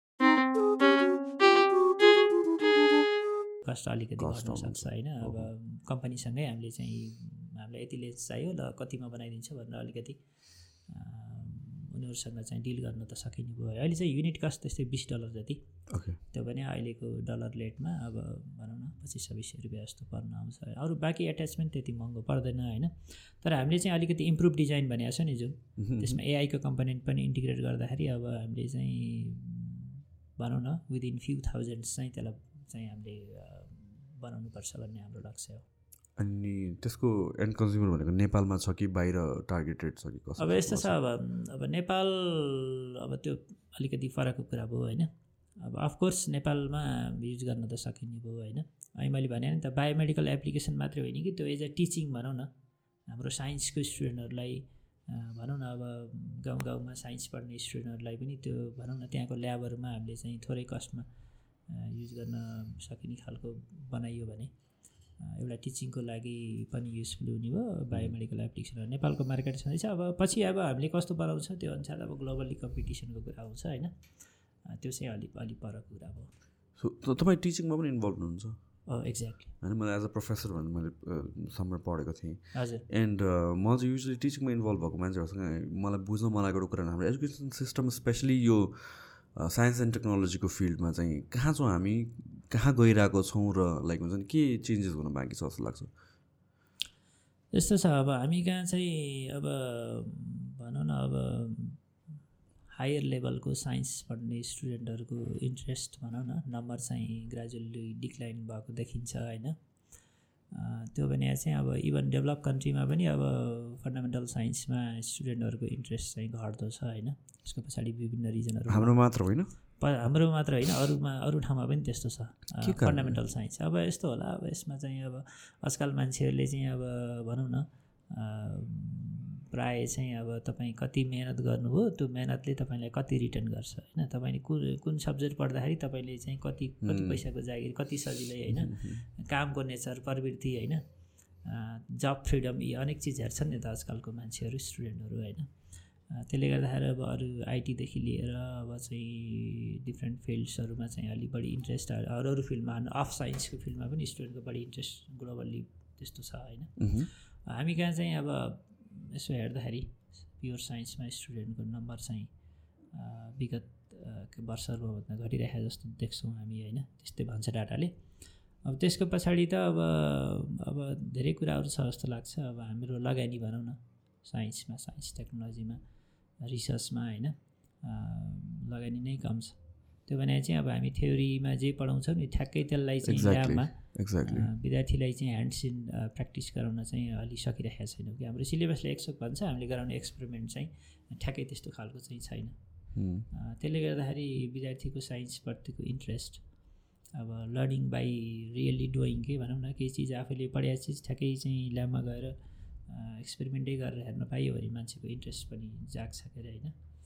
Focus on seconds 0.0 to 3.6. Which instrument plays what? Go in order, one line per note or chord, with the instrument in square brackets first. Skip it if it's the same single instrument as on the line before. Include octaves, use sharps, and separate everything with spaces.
[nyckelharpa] C4 [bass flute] D#4
[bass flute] A4
G#4
[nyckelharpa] C#4 [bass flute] G4
[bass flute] F#4
[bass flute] F4 [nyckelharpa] G4
[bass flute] F#4
[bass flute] F4 [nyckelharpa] G#4
[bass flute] F#4
F4
E4
[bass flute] D#4 [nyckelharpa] G#4
[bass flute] D4
D4
G#4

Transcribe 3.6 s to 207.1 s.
कस्ट अलिकति सक्छ होइन। अब कम्पनीसँगै हामीले चाहिँ हामीलाई यति लेन्स चाहियो ल कतिमा बनाइदिन्छ भनेर अलिकति। उनीहरूसँग चाहिँ डिल गर्न त सकिने भयो। अहिले चाहिँ युनिट कस्ट त्यस्तै बिस डलर जति। त्यो पनि अहिलेको डलर रेटमा अब भनौँ न पच्चिस छब्बिस रुपियाँ जस्तो पर्न आउँछ। अरू बाँकी एट्याचमेन्ट त्यति महँगो पर्दैन होइन? तर हामीले चाहिँ अलिकति इम्प्रुभ डिजाइन भनेको छ नि जुन। त्यसमा एआईको कम्पोनेन्ट पनि इन्टिग्रेट गर्दाखेरि अब हामीले चाहिँ भनौँ न विदिन फ्यु थाउजन्ड्स चाहिँ त्यसलाई चाहिँ हामीले बनाउनुपर्छ भन्ने हाम्रो लक्ष्य हो। अनि त्यसको एन्ड कन्ज्युमर भनेको नेपालमा छ कि बाहिर टार्गेटेड छ कि अब यस्तो छ अब अब नेपाल अब त्यो अलिकति फरकको कुरा भयो होइन। अब अफकोर्स नेपालमा युज गर्न त सकिने भयो होइन। अनि मैले भने त बायोमेडिकल एप्लिकेसन मात्रै होइन कि त्यो एज अ टिचिङ भनौँ न। हाम्रो साइन्सको स्टुडेन्टहरूलाई भनौँ न अब गाउँ गाउँमा साइन्स पढ्ने स्टुडेन्टहरूलाई पनि त्यो भनौँ न त्यहाँको ल्याबहरूमा हामीले चाहिँ थोरै कस्टमा युज गर्न सकिने खालको बनाइयो भने। एउटा टिचिङको लागि पनि युजफुल हुने भयो बायोमेडिकल एप्लिकेसनहरू नेपालको मार्केट छँदैछ। अब पछि अब हामीले कस्तो बनाउँछ त्यो अनुसार अब ग्लोबली कम्पिटिसनको कुरा आउँछ होइन? त्यो चाहिँ अलिक अलिक परको कुरा भयो सो तपाईँ टिचिङमा पनि इन्भल्भ हुनुहुन्छ? एक्ज्याक्टली होइन मैले एज अ प्रोफेसर भनेर मैले सम्म पढेको थिएँ। हजुर। एन्ड म चाहिँ युजली टिचिङमा इन्भल्भ भएको मान्छेहरूसँग मलाई बुझ्न मन लागेको कुरा हाम्रो एजुकेसन सिस्टम स्पेसली यो साइन्स एन्ड टेक्नोलोजीको फिल्डमा चाहिँ कहाँ छौँ हामी? कहाँ गइरहेको छौँ र लाइक हुन्छ नि के चेन्जेस हुन बाँकी छ जस्तो लाग्छ? यस्तो छ अब हामी कहाँ चाहिँ अब भनौँ न अब हायर लेभलको साइन्स पढ्ने स्टुडेन्टहरूको इन्ट्रेस्ट भनौँ न नम्बर चाहिँ ग्रेजुअली डिक्लाइन भएको देखिन्छ होइन? त्यो भने चाहिँ अब इभन डेभलप कन्ट्रीमा पनि अब फन्डामेन्टल साइन्समा स्टुडेन्टहरूको इन्ट्रेस्ट चाहिँ घट्दो छ होइन? यसको पछाडि विभिन्न रिजनहरू हाम्रो मात्र होइन। हाम्रो मात्र होइन अरूमा अरू ठाउँमा पनि त्यस्तो छ। फन्डामेन्टल साइन्स अब यस्तो होला अब यसमा चाहिँ अब आजकल मान्छेहरूले चाहिँ अब भनौँ न प्राय चाहिँ अब तपाईँ कति मिहिनेत गर्नुभयो त्यो मिहिनेतले तपाईँलाई कति रिटर्न गर्छ होइन? तपाईँले कुन कुन सब्जेक्ट पढ्दाखेरि तपाईँले चाहिँ कति कति पैसाको जागिर कति सजिलै होइन? कामको नेचर प्रवृत्ति होइन? जब फ्रिडम यी अनेक चिजहरू छन् नि त आजकलको मान्छेहरू स्टुडेन्टहरू होइन? त्यसले गर्दाखेरि अब अरू आइटीदेखि लिएर अब चाहिँ डिफ्रेन्ट फिल्ड्सहरूमा चाहिँ अलिक बढी इन्ट्रेस्ट अरू अरू फिल्डमा अफ साइन्सको फिल्डमा पनि स्टुडेन्टको बढी इन्ट्रेस्ट ग्लोबल्ली त्यस्तो छ होइन? हामी कहाँ चाहिँ अब यसो हेर्दाखेरि प्योर साइन्समा स्टुडेन्टको नम्बर चाहिँ विगत वर्षहरूमा घटिरहेको जस्तो देख्छौँ हामी होइन? त्यस्तै भन्छ डाटाले। अब त्यसको पछाडि त अब अब धेरै कुराहरू छ जस्तो लाग्छ। अब हाम्रो लगानी भनौँ न साइन्समा साइन्स टेक्नोलोजीमा रिसर्चमा होइन? लगानी नै कम छ। त्यो भने चाहिँ अब हामी थ्योरीमा जे पढाउँछौँ नि ठ्याक्कै त्यसलाई चाहिँ ल्याबमा विद्यार्थीलाई चाहिँ ह्यान्ड्स इन प्र्याक्टिस गराउन चाहिँ अलि सकिरहेको छैनौँ कि। हाम्रो सिलेबसले एक्सपेक्ट भन्छ हामीले गराउने एक्सपेरिमेन्ट चाहिँ ठ्याक्कै त्यस्तो खालको चाहिँ छैन। त्यसले गर्दाखेरि विद्यार्थीको साइन्सप्रतिको इन्ट्रेस्ट अब लर्निङ बाई रियल्ली डुइङ के भनौँ न केही चिज आफैले पढाएको चिज ठ्याक्कै चाहिँ ल्याबमा गएर एक्सपेरिमेन्टै गरेर हेर्न पाइयो भने मान्छेको इन्ट्रेस्ट पनि जाग्छ के अरे होइन?